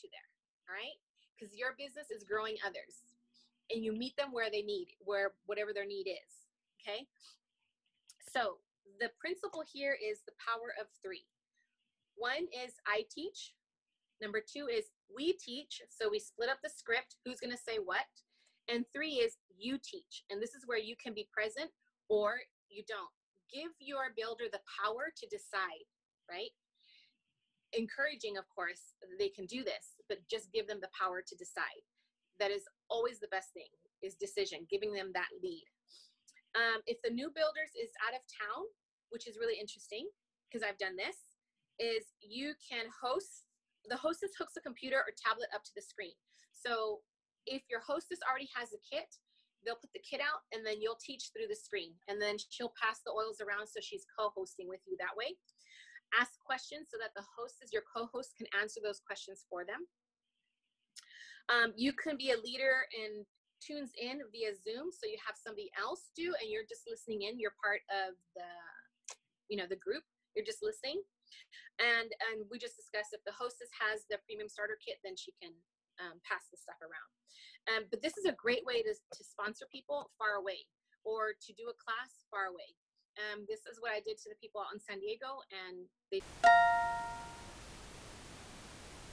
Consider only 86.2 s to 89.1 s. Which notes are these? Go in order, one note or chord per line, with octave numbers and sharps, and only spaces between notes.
F5 A#5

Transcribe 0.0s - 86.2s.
you there. All right? Because your business is growing others. And you meet them where they need, where whatever their need is. Okay. So the principle here is the power of three. One is I teach, Number two is we teach. So we split up the script, who's going to say what. And three is you teach. And this is where you can be present or you don't. Give your builder the power to decide, right? Encouraging, of course, they can do this, but just give them the power to decide. That is always the best thing is decision, giving them that lead. Um, if the new builders is out of town, which is really interesting because I've done this, is you can host the hostess hooks a computer or tablet up to the screen. So if your hostess already has a kit, they'll put the kit out and then you'll teach through the screen and then she'll pass the oils around so she's co-hosting with you that way. Ask questions so that the hostess, your co-host can answer those questions for them. Um, you can be a leader and tunes in via Zoom so you have somebody else do and you're just listening in. You're part of the, you know, the group. You're just listening. And and we just discussed if the hostess has the premium starter kit, then she can um, pass the stuff around. Um, but this is a great way to, to sponsor people far away or to do a class far away. Um, this is what I did to the people out in San Diego, and they